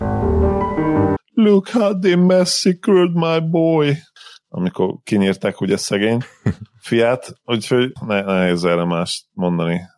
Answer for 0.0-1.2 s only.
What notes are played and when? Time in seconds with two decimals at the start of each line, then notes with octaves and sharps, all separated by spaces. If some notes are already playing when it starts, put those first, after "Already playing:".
0.01 G#1
0.22 D#1
0.42 G3
0.61 B5
0.77 D#3
0.95 G2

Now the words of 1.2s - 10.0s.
Look how they massacred my boy amikor kinyírták ugye szegény fiát, úgyhogy nehéz erre más mondani,